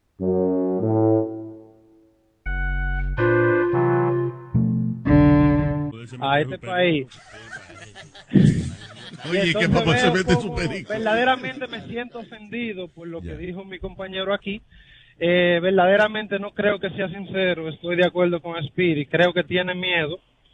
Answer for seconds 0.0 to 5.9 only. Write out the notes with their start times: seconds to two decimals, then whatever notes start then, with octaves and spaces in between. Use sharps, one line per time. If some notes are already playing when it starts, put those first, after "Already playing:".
0.20 F#2
0.80 A2
2.46 F#1 F#5
3.18 A#2 D4 F4 B4 C5
3.73 C3 E3 F#3
4.54 B2 F3 A3
5.07 F1 B1 D3 D4